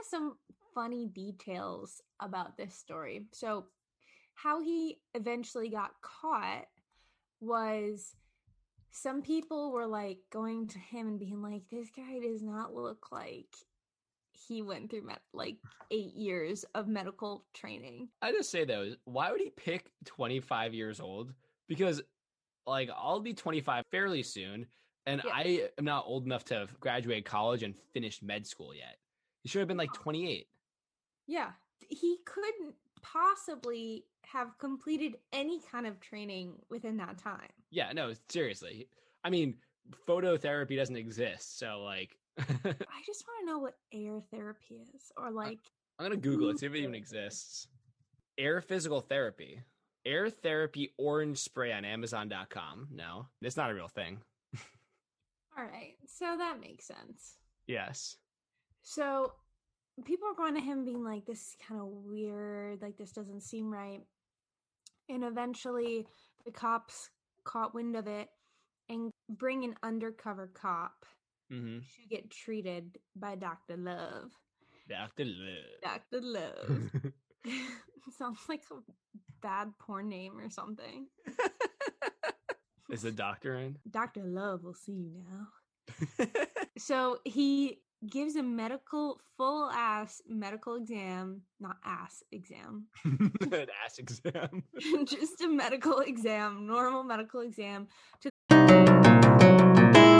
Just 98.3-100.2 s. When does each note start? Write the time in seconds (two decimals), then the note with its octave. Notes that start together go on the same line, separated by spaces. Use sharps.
98.51 C2 D#4
98.68 F#3
98.87 C2
99.04 A#2
99.23 C2
99.41 F#3
99.59 C2
99.77 A#2
99.95 G#3 E4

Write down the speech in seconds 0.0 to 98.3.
of some funny details about this story. So, how he eventually got caught was some people were like going to him and being like, this guy does not look like he went through med- like eight years of medical training. I just say though, why would he pick 25 years old? Because like I'll be 25 fairly soon, and Yeah. I am not old enough to have graduated college and finished med school yet. He should have been like 28. Yeah. He couldn't possibly have completed any kind of training within that time. Yeah, no, seriously. I mean, phototherapy doesn't exist, so like I just want to know what air therapy is or like I'm gonna Google it, see if it even exists. Air physical therapy. Air therapy orange spray on Amazon.com. No, it's not a real thing. all right. So that makes sense. Yes. So people are going to him being like this is kind of weird, like this doesn't seem right. And eventually the cops caught wind of it and bring an undercover cop Mm-hmm. to get treated by Dr. Love. Dr. Love. Dr. Love. Sounds like a bad porn name or something. Is the doctor in? Dr. Love will see you now. So he gives a medical, full ass medical exam, not ass exam, An ass exam. just a medical exam, normal medical exam to